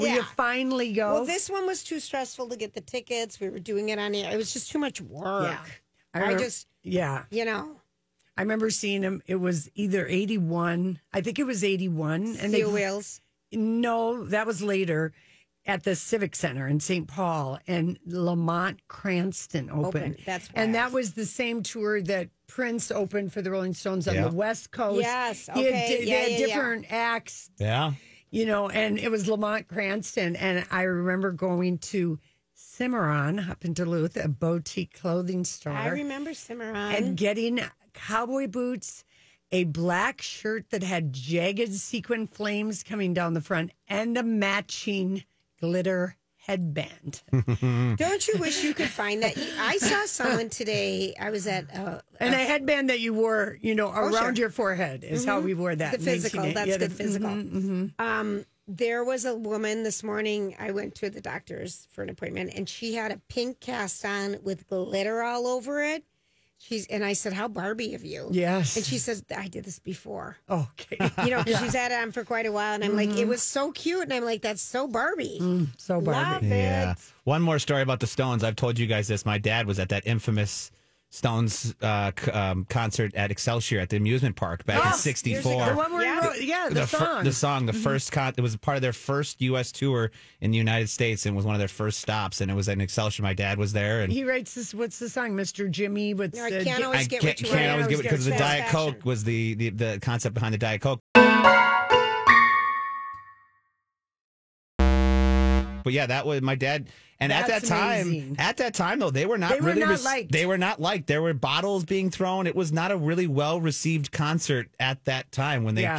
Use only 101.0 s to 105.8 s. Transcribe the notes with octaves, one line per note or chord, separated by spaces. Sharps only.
A3 B3 B4 A5 E7
C#5 F#5 A#5 B5 F6 C7
A4 B4 F7
C#6 D6 A6 A#6 C7 C#7
C2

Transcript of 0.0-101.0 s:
Will you Yeah. finally go? Well, this one was too stressful to get the tickets. We were doing it on air. It was just too much work. Yeah. I, remember- just, yeah. you know, I remember seeing him. It was either eighty one. I think it was eighty one. And they Steel wheels. No, that was later at the Civic Center in St. Paul, and Lamont Cranston opened. Opened. That's and that was the same tour that Prince opened for the Rolling Stones on Yeah. the West Coast. Yes, He had okay. di- they Yeah, had yeah, yeah. different acts, Yeah. you know, and it was Lamont Cranston, and I remember going to Cimarron up in Duluth, a boutique clothing store. I remember Cimarron. and getting cowboy boots, a black shirt that had jagged sequin flames coming down the front, and a matching glitter headband. Don't you wish you could find that? I saw someone today. I was at uh, and a headband that you wore, you know, around sure. your forehead is how we wore that. the physical. 1980. That's Yeah, good the- physical. mhm, mhm. Um, there was a woman this morning. I went to the doctor's for an appointment, and she had a pink cast on with glitter all over it. She's and I said, "How Barbie of you?" Yes. and she says, "I did this before." Okay. You know, 'cause she's had it on for quite a while, and I'm like, "It mm-hmm. was so cute," and I'm like, "That's so Barbie." Mm, so Barbie. Love Yeah. it. One more story about the Stones. I've told you guys this. My dad was at that infamous Stones uh, c- um, concert at Excelsior at the amusement park back in Oh, '64. The one where Yeah. wrote, yeah, the, fir- song. the song, the first con- it was part of their first U.S. tour in the United States, and was one of their first stops. And it was at Excelsior. My dad was there, and he writes this. What's the song, Mister Jimmy? What's No, I can't Gi- always I get can't, what you can't always give it because the Diet Coke was the, the the concept behind the Diet Coke.